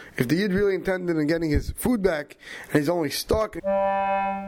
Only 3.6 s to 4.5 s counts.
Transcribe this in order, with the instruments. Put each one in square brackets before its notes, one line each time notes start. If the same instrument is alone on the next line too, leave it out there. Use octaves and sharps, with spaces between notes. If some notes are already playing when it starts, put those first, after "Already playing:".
[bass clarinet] G3 [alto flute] D5